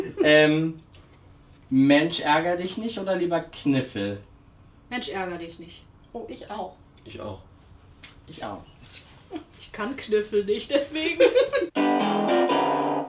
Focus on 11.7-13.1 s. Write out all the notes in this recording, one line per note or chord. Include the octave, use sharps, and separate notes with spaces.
G3 B3 D4
D3 E3 G#3 G5
C4 F4 F#4 D5
D3 C#4 G4 A#4 B4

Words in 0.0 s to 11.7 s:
Ähm, Mensch, ärger dich nicht oder lieber Kniffel? Mensch, ärger dich nicht. Oh, ich auch. Ich auch. Ich auch. Ich kann Kniffel nicht, deswegen.